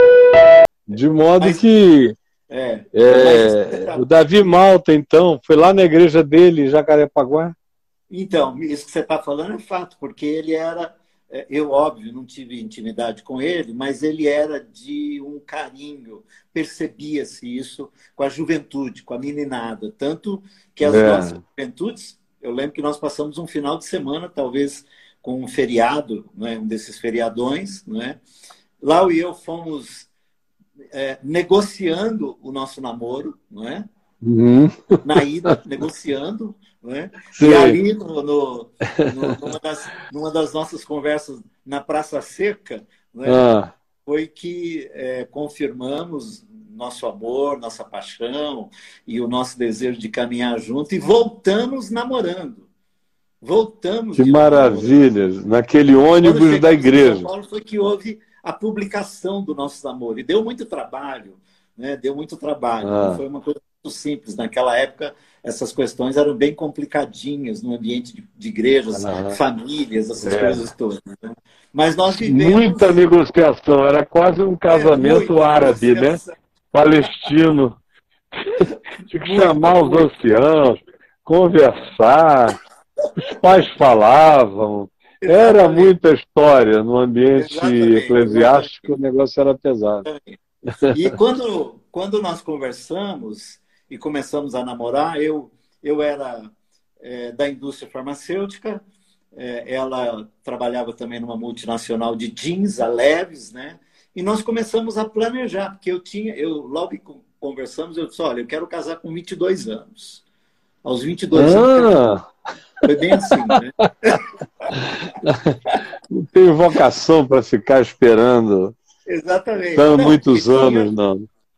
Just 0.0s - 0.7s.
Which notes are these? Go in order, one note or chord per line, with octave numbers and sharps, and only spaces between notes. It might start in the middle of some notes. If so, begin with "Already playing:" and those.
Already playing: B4
E5